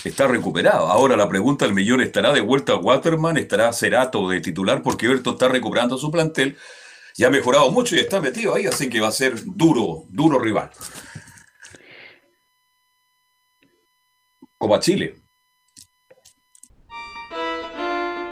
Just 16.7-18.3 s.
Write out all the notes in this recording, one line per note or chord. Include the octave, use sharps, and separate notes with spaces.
A#5 D6
E4 B4
D4 F4